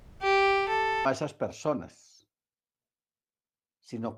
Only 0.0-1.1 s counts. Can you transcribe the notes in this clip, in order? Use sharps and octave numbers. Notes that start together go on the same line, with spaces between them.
G4
A4